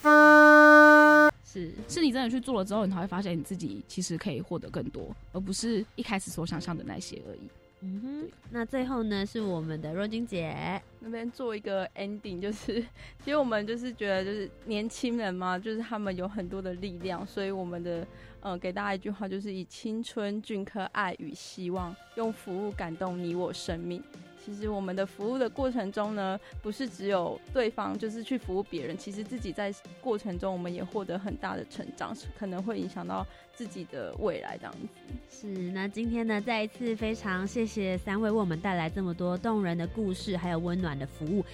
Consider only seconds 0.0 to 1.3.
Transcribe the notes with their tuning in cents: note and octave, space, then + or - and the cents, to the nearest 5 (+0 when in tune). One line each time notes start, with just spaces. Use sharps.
D4 +40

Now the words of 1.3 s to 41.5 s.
是是你真的去做了之后，你才会发现你自己其实可以获得更多，而不是一开始所想象的那些而已。嗯哼，那最后呢，是我们的若君姐。那边做一个 ending，就是 其实我们就是觉得就是年轻人嘛，就是他们有很多的力量，所以我们的呃给大家一句话，就是以青春镌刻爱与希望，用服务感动你我生命。其实我们的服务的过程中呢，不是只有对方就是去服务别人，其实自己在过程中我们也获得很大的成长，可能会影响到自己的未来这样子。是，那今天呢，再一次非常谢谢三位为我们带来这么多动人的故事，还有温暖的服务。